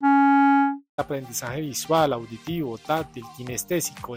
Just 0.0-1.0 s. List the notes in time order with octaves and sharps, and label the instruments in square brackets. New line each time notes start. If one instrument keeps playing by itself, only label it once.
[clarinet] C#4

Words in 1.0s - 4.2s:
aprendizaje visual, auditivo, táctil, kinestésico,